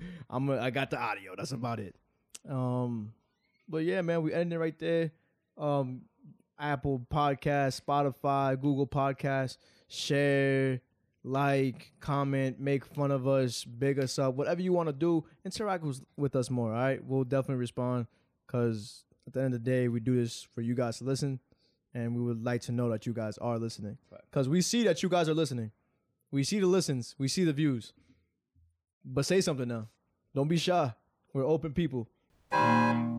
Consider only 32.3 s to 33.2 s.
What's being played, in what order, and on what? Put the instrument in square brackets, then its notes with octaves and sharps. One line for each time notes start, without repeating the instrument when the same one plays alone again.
[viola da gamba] A#2 D#3 [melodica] G3 C5 G#5